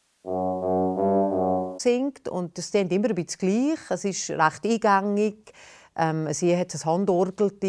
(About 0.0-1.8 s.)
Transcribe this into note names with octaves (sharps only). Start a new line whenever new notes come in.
F#2
F#2
G2
F#2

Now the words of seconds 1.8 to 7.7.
singt und das klingt immer ein bisschen gleich, es ist recht eingängig, ähm, sie hat ein Handorgel